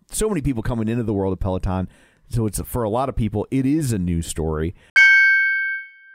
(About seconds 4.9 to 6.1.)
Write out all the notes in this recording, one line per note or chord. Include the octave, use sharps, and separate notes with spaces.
G6 C#7